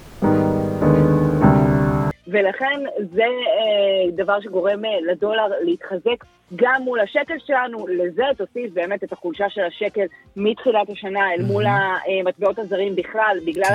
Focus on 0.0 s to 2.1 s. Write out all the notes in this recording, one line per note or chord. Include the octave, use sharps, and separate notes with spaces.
G#2 D#3 G3 B3
D#2 D3 G#3 B3
D2 C3 G3